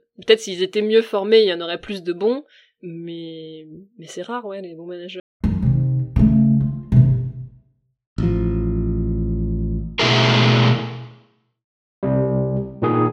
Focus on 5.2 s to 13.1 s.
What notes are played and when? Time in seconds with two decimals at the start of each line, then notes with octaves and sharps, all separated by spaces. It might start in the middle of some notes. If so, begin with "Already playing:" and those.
5.44 F#2
5.62 C3 D#3
6.16 C#3 A3
6.61 F4
6.92 G1 C3
8.18 A1 F3
9.99 B2 A3 E4 G#4 A#4
12.03 C2 C3 G3
12.82 A#2 D#3 G#4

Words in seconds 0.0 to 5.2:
peut-être s'ils étaient mieux formés, il y en aurait plus de bons mais mais c'est rare ouais les bons managers.